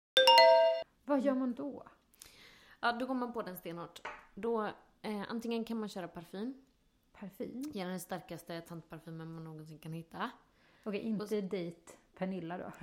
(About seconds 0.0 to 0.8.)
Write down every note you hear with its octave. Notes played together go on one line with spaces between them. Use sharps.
C5
A#5
E5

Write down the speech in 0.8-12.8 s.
vad gör man då? Ja, då går man på den stenhårt. Då, eh, antingen kan man köra parfym. Parfym? Gärna den starkaste tantparfymen man någonsin kan hitta. Okej, inte dejt Pernilla då.